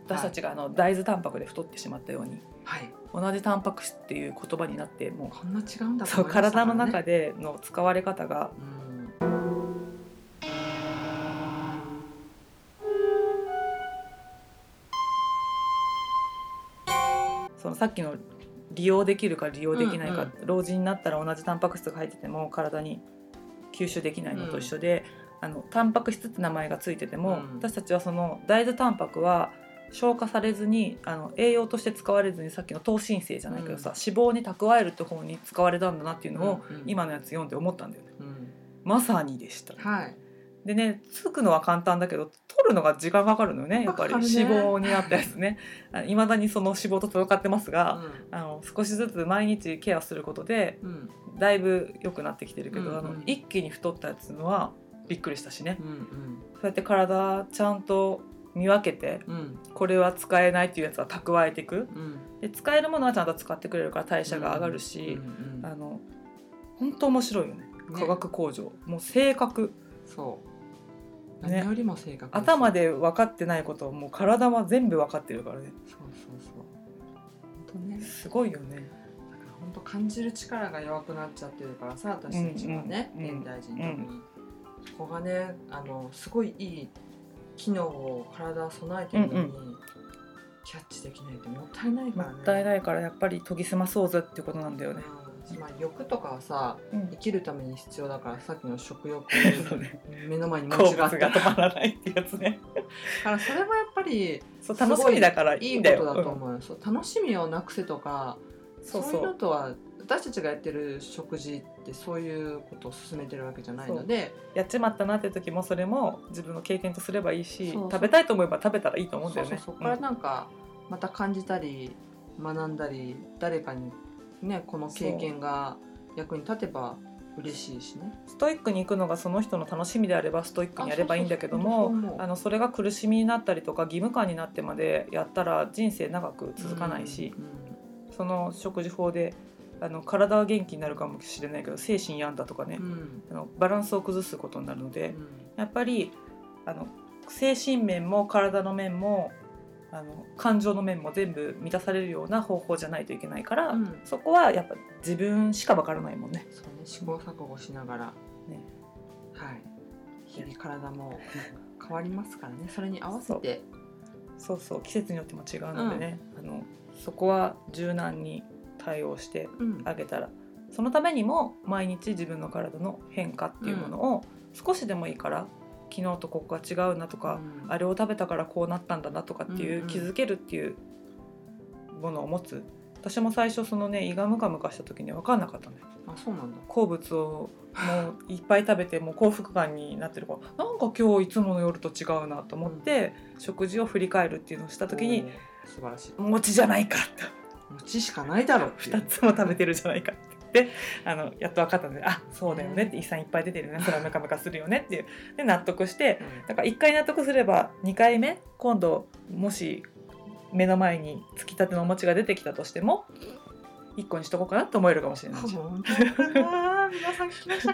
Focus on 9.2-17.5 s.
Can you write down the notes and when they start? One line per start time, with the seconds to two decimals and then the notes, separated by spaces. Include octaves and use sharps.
9.21 F3 A3 E4 F#4 B4
10.43 D3 D#4
12.82 G4 G#4
13.48 F#5
14.93 C6
16.88 F#4 C5 G5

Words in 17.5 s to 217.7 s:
そのさっきの利用できるか利用できないか、うん老人になったら同じタンパク質が入ってても体に吸収できないのと一緒で、あのタンパク質って名前がついてても、うん。私たちはその大豆タンパクは消化されずにあの栄養として使われずにさっきの糖新生じゃないけどさ、うん。脂肪に蓄えるって方に使われたんだなっていうのを、うんうん。今のやつ読んで思ったんだよね。うん。まさにでした。はい。でねつくのは簡単だけど取るのが時間かかるのよねやっぱり。脂肪になったやつね。いまだにその脂肪と戦ってますが、うん。あの少しずつ毎日ケアすることでうん。だいぶ良くなってきてるけど、うんうん。あの一気に太ったやつのはびっくりしたしね。うんうん。そうやって体ちゃんと見分けてうん。これは使えないっていうやつは蓄えていく。うん。で使えるものはちゃんと使ってくれるから代謝が上がるし、うんうんあの本当面白いよね。ね。科学工場、もう性格。そう。ね。何よりも正確頭でで分かってないことをもう体は全部分かってるからね。そうそうそう。本当ね。すごいよね。だから本当感じる力が弱くなっちゃってるからさ私たちはね、うんうん。現代人特に、そこがねあのすごいいい機能を体は備えてるのに、うんキャッチできないってもったいないからね。もったいないからやっぱり研ぎ澄まそうぜってことなんだよね、うん。まあ、欲とかはさうん。生きるために必要だからさっきの食欲目の前に好文字があった。物が止まらないってやつね。からそれもやっぱりそう楽しみだからいいいこいんだよとだと思うよ、そう楽しみをなくせとかうんそう。うそううのとは私たちがやってる食事ってそういうことを進めてるわけじゃないので。やっちまったなって時もそれも自分の経験とすればいいし食べたいと思えば食べたらいいと思うんだよね。そこからなんかまた感じたり学んだり誰かにねこの経験が役に立てば嬉しいしね。ストイックに行くのがその人の楽しみであればストイックにやればいいんだけどもあのそれが苦しみになったりとか義務感になってまでやったら人生長く続かないし、うん。その食事法であの体は元気になるかもしれないけど精神病んだとかね、うん。あのバランスを崩すことになるので、うん。やっぱりあの精神面も体の面もあの感情の面も全部満たされるような方法じゃないといけないから、うん。そこはやっぱ自分しかわからないもんね。そうね試行錯誤しながら、ね。はい。日々体も変わりますからね。それに合わせて。そう。そう季節によっても違うのでね、あのそこは柔軟に対応してうん。あげたらそのためにも毎日自分の体の変化っていうものを少しでもいいから昨日とここが違うなとか、うん。あれを食べたからこうなったんだなとかっていう、うんうん。気づけるっていうものを持つ。私も最初そのね胃がムカムカした時に分かんなかったのよ。あそうなんだ。好物をもういっぱい食べてもう幸福感になってるからなんか今日いつもの夜と違うなと思って、食事を振り返るっていうのをした時に素晴らしい。餅じゃないかって 餅しかないだろう2つも食べてるじゃないかって。あのやっと分かったのであそうだよねって胃酸いっぱい出てるよね。それはムカムカするよねっていう。で納得してうん。だから1回納得すれば2回目今度もし 目の前につきたてのお餅が出てきたとしても 1個にしとこうかなと思えるかもしれないし。皆さん聞きました。